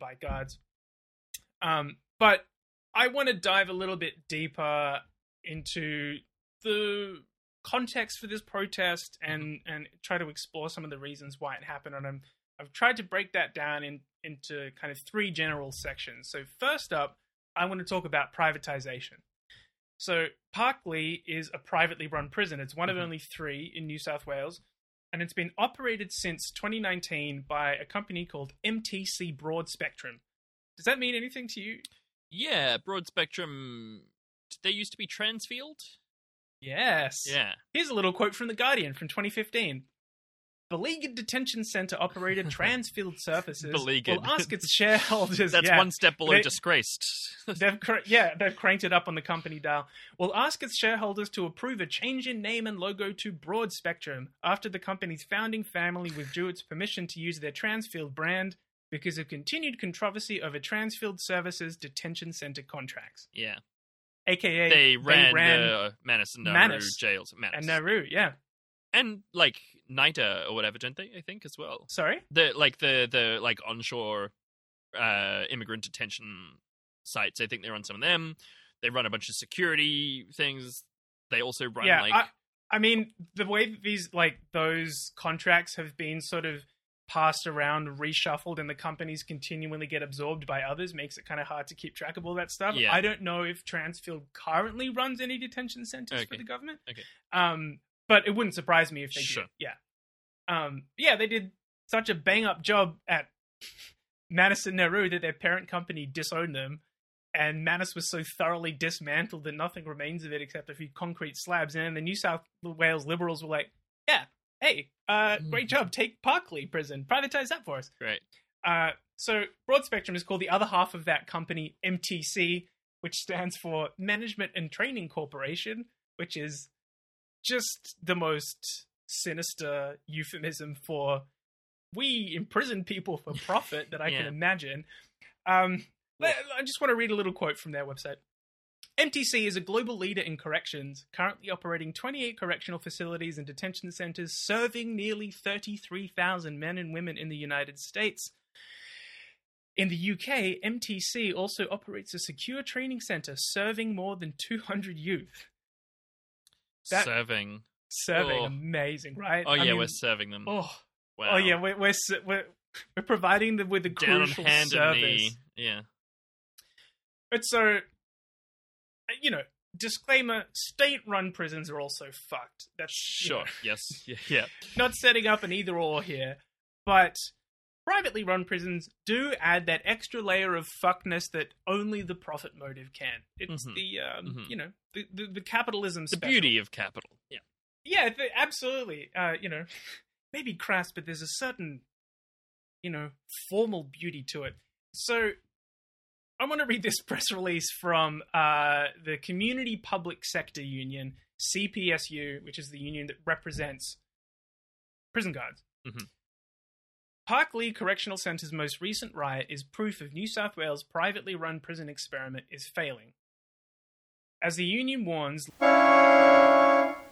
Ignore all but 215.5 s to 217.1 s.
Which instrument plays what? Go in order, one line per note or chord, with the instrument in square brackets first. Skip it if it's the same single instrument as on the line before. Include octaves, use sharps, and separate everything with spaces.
[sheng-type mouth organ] C#4 D4 E4 C#5 F5 C#6